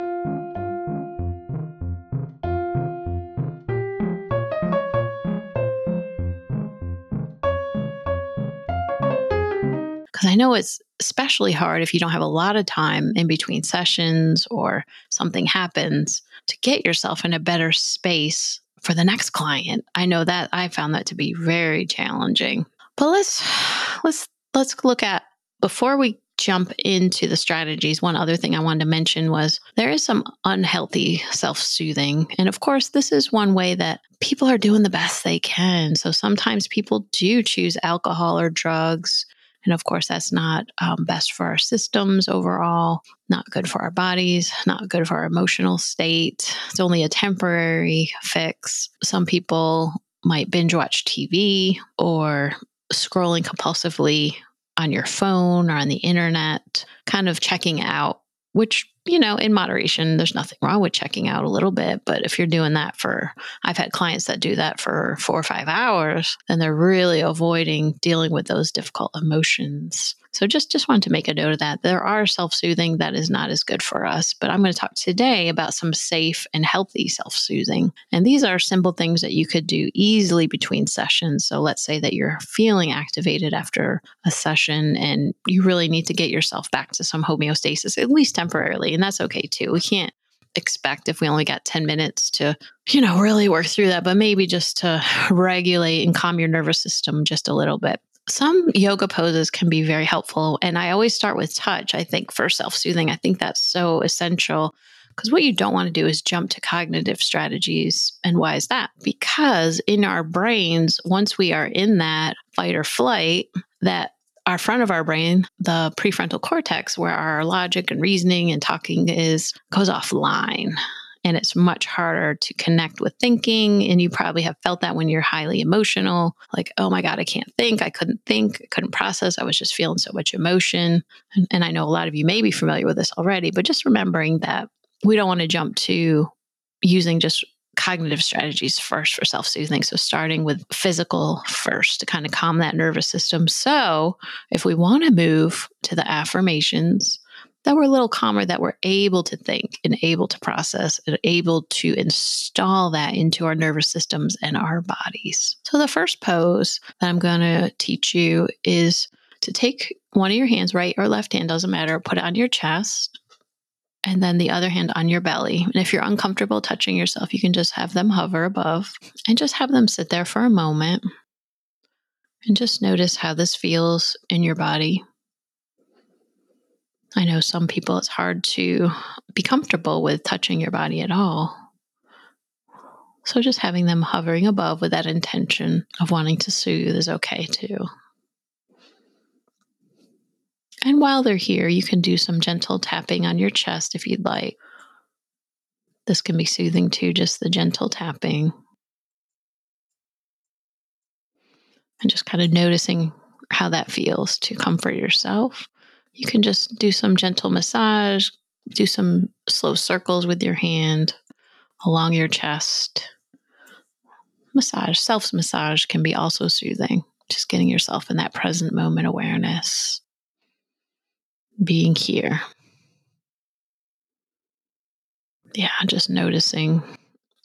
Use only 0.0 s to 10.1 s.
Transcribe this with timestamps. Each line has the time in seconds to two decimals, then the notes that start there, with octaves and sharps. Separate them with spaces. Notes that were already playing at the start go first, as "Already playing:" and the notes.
Already playing: F4
0.25 D#3 G#3 C#4
0.55 G2 F4
0.87 D#3 G#3 C#4
1.19 F2
1.49 C3 D#3
1.81 F2
2.12 C3 D#3
2.43 F2 F4
2.75 C3 D#3
3.06 F2
3.37 C3 D#3
3.68 A#2 G4
4.00 F3 G#3
4.31 A#2 C#5
4.52 D#5
4.62 F3 G#3
4.72 C#5
4.94 A#2 C#5
5.24 F3 G#3
5.55 A#2 C5
5.86 F3 G#3
6.18 F2
6.50 C3 D#3 G#3
6.81 F2
7.11 C3 D#3 G#3
7.43 F2 C#5
7.74 C3 D#3 G#3
8.06 F2 C#5
8.37 C3 D#3 G#3
8.68 F2 F5
8.89 C#5
9.00 C#3 G#3 C4 C#5
9.10 C5
9.30 F2 G#4
9.51 G4
9.62 C#3 G#3 C4
9.73 D#4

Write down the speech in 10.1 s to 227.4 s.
Because i know it's especially hard if you don't have a lot of time in between sessions or something happens to get yourself in a better space for the next client. I know that I found that to be very challenging. But let's let's let's look at before we jump into the strategies, one other thing I wanted to mention was there is some unhealthy self soothing. And of course, this is one way that people are doing the best they can. So sometimes people do choose alcohol or drugs and of course, that's not um, best for our systems overall, not good for our bodies, not good for our emotional state. It's only a temporary fix. Some people might binge watch TV or scrolling compulsively on your phone or on the internet, kind of checking out, which you know, in moderation, there's nothing wrong with checking out a little bit. But if you're doing that for, I've had clients that do that for four or five hours, then they're really avoiding dealing with those difficult emotions. So just just wanted to make a note of that. There are self-soothing that is not as good for us, but I'm going to talk today about some safe and healthy self-soothing. And these are simple things that you could do easily between sessions. So let's say that you're feeling activated after a session and you really need to get yourself back to some homeostasis at least temporarily, and that's okay too. We can't expect if we only got 10 minutes to, you know, really work through that, but maybe just to regulate and calm your nervous system just a little bit some yoga poses can be very helpful. And I always start with touch, I think, for self soothing. I think that's so essential because what you don't want to do is jump to cognitive strategies. And why is that? Because in our brains, once we are in that fight or flight, that our front of our brain, the prefrontal cortex, where our logic and reasoning and talking is, goes offline. And it's much harder to connect with thinking. And you probably have felt that when you're highly emotional like, oh my God, I can't think. I couldn't think. I couldn't process. I was just feeling so much emotion. And, and I know a lot of you may be familiar with this already, but just remembering that we don't want to jump to using just cognitive strategies first for self soothing. So, starting with physical first to kind of calm that nervous system. So, if we want to move to the affirmations, that we're a little calmer, that we're able to think and able to process and able to install that into our nervous systems and our bodies. So, the first pose that I'm going to teach you is to take one of your hands, right or left hand, doesn't matter, put it on your chest and then the other hand on your belly. And if you're uncomfortable touching yourself, you can just have them hover above and just have them sit there for a moment and just notice how this feels in your body. I know some people it's hard to be comfortable with touching your body at all. So just having them hovering above with that intention of wanting to soothe is okay too. And while they're here, you can do some gentle tapping on your chest if you'd like. This can be soothing too, just the gentle tapping. And just kind of noticing how that feels to comfort yourself. You can just do some gentle massage, do some slow circles with your hand along your chest. Massage, self massage can be also soothing, just getting yourself in that present moment awareness being here. Yeah, just noticing